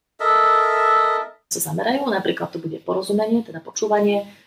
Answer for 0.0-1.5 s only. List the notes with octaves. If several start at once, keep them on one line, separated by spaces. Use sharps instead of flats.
A4 A#4 D#5 E5